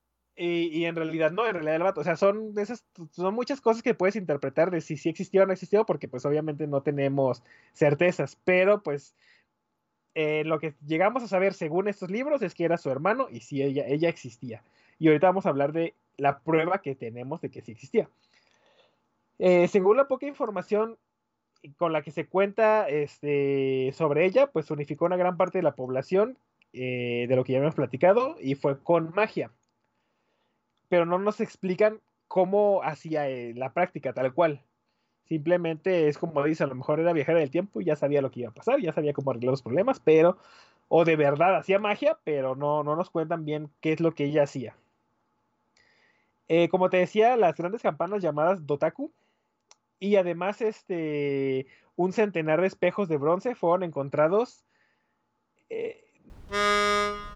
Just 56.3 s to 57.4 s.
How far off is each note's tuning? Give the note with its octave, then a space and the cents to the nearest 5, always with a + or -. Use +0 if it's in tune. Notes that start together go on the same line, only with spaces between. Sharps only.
G#3 -15